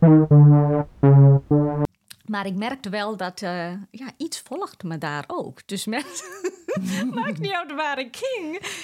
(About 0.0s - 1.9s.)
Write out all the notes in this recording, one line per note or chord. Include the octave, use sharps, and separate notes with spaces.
E3
D#3
D3
C#3
D3